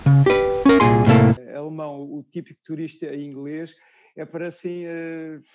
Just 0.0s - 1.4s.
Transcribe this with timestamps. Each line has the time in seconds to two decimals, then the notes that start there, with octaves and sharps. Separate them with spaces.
0.06 C#3
0.26 G4 B4
0.65 C#4 A#4
0.80 C2 A#2 G#4 C6
1.06 A2 C3 A#3 A4